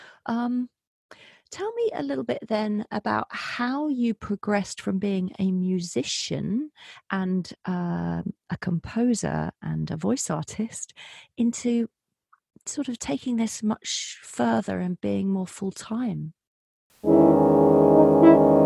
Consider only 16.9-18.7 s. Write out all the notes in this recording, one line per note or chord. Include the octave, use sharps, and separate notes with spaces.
E2 D#3 G#3 C#4 E4
D#4
E4